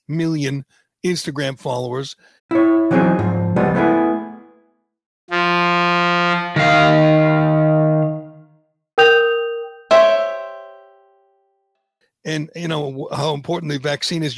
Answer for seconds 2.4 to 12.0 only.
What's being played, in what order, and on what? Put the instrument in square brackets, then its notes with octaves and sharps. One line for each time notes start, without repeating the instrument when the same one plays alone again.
[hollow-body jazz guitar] E4 C#5
E3 F#3 C4 D#4 G#4
G#2 F3
C#2 F3 G3 G#3 B3
A3 B3 E4 G#4
[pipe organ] F3
[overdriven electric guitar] D#3 F5
[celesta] A#4 G5 D#6 G6 F7
[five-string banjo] G4 C5 C#5 E5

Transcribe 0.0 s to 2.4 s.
million Instagram followers